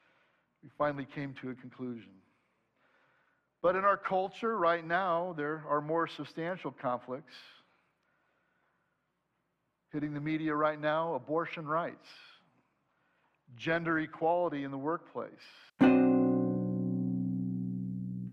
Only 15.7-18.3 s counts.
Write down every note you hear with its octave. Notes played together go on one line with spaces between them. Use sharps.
B1 C4 D4 F#4 C5 D#5